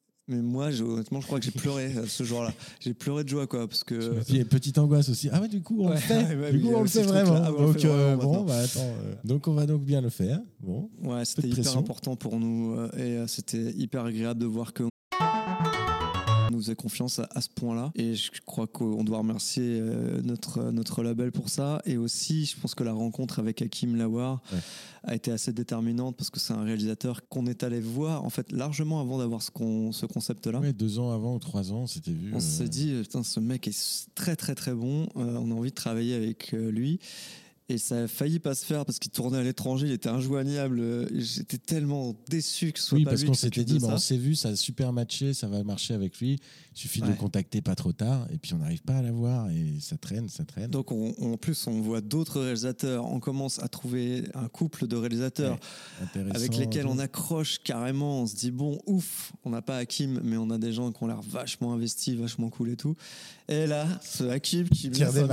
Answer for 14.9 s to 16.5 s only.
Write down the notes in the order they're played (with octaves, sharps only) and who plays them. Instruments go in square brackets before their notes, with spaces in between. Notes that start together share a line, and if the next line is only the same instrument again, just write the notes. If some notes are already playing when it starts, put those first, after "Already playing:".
[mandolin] F#4
[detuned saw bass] E3 [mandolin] A4
[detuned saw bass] A3
F#3
E3
[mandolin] A4
[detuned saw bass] A2 [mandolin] F#4
[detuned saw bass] E2 [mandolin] A4
[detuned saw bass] E2 [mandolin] B4
[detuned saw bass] F#2 [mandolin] C#5
[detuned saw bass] A2 [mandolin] C#5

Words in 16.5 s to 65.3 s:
nous faisait confiance à, à ce point-là. Et je crois qu'on doit remercier euh, notre, notre label pour ça. Et aussi, je pense que la rencontre avec Hakim Lawar Ouais. a été assez déterminante parce que c'est un réalisateur qu'on est allé voir en fait largement avant d'avoir ce, con- ce concept-là. Ouais, deux ans avant ou trois ans, c'était vu. On euh, s'est dit, putain, ce mec est très très très bon, euh, on a envie de travailler avec lui. Et ça a failli pas se faire parce qu'il tournait à l'étranger, il était injoignable. euh, J'étais tellement déçu que ce soit Oui, pas parce qu'on s'était dit, bah, on ça. s'est vu, ça a super matché, ça va marcher avec lui. Il suffit de le contacter pas trop tard, et puis on n'arrive pas à l'avoir, et ça traîne, ça traîne. Donc on- on- en plus, on voit d'autres réalisateurs. On commence à trouver un couple de réalisateurs avec lesquels on accroche carrément. On se dit bon, ouf, on n'a pas Hakim, mais on a des gens qui ont l'air vachement investis, vachement cool et tout. Et là, ce Hakim qui me laisse un balles.